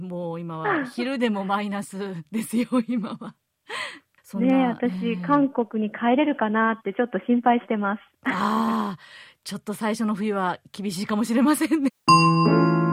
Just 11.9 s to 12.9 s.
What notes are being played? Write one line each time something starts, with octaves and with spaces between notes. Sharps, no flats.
E3 C6
A3 C#4 F4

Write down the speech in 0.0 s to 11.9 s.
もう今は昼でもマイナスですよ、今は。ね私、えー、韓国に帰れるかなってちょっと心配してます。ああ、ちょっと最初の冬は厳しいかもしれませんね。